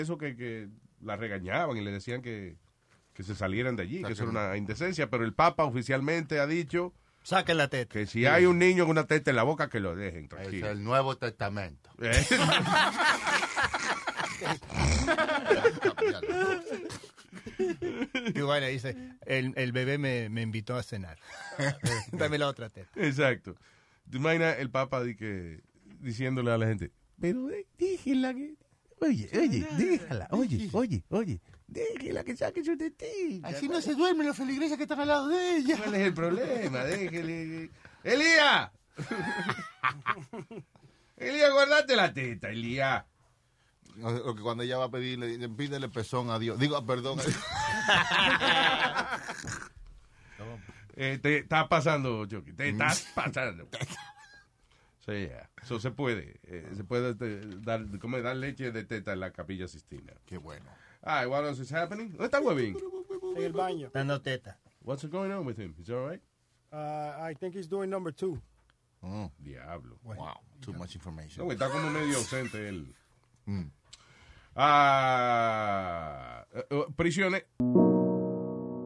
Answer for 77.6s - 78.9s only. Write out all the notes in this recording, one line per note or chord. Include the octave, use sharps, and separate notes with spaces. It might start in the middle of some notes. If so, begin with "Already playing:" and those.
Already playing: B2
F#3 A#3 D#4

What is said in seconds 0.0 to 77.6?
eso que, que la regañaban y le decían que, que se salieran de allí, que eso era una indecencia, pero el Papa oficialmente ha dicho Saquen la teta. que si hay un niño con una teta en la boca, que lo dejen Es tranquilo. el Nuevo Testamento. Y bueno, dice, el, el bebé me, me invitó a cenar. Dame la otra teta. Exacto. ¿Te imaginas el Papa di que, diciéndole a la gente, pero eh, déjela que... Oye, oye, déjala, oye, oye, oye, déjela que saque su tetita. Así no se duermen los feligreses que están al lado de ella. ¿Cuál es el problema? Déjele... ¡Elías! Elías, guardate la teta, Elías. O que cuando ella va a pedirle, pídele pezón a Dios. Digo, perdón. Eh, te estás pasando, Chucky, te estás pasando. Sí, ya. Eso se puede. eh, se puede eh, dar, como dar leche de teta en la capilla Sistina. Qué bueno. Ah, what else is happening? ¿Dónde está Webin? En el baño. Dando teta. What's going on with him? Is he all right? Uh, I think he's doing number two. Oh, Diablo. wow, too much information. No, está como medio ausente él. Mm. Ah, eh, eh, prisione-